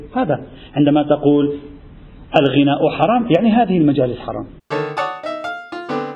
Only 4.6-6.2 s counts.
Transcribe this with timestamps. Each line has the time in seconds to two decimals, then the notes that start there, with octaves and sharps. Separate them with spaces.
4.70 D3 D#3 C#5 A5
4.97 C#5 D5 F#5 A5 D6 D#6
5.23 D#4 E5
5.44 F5
5.72 F4
5.89 D3 B3 C4 D4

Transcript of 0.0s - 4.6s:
هذا عندما تقول الغناء حرام يعني هذه المجالس حرام.